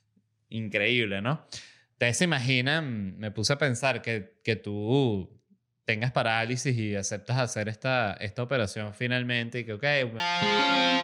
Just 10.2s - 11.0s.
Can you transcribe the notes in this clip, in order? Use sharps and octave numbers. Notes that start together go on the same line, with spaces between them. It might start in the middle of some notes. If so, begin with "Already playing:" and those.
Already playing: F3
G#3
C#4
C4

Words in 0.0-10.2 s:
Increíble, ¿no? Ustedes se imaginan, me puse a pensar que, que tú tengas parálisis y aceptas hacer esta, esta operación finalmente y que, ok, me